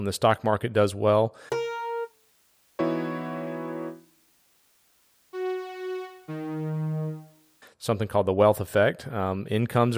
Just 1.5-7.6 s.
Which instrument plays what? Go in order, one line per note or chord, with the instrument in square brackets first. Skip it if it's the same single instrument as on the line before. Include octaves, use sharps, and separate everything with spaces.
[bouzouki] A#4
[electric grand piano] E3 B3 D#4 E4 F#4 C#5
[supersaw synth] F#4
D#3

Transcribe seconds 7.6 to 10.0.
Something called the wealth effect. Um, incomes